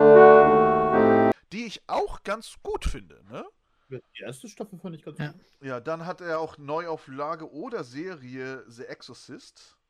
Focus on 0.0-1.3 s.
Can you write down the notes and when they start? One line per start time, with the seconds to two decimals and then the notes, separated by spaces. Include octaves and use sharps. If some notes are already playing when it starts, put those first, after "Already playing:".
Already playing: D3 A3 D4
0.15 F#4
0.40 D#2 D#3 A3
0.92 A2 A3 C4 D#4 G4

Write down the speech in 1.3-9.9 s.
die ich auch ganz gut finde. Ne? Die erste Staffel fand ich ganz Ja. gut. Ja, dann hat er auch Neuauflage oder Serie The Exorcist.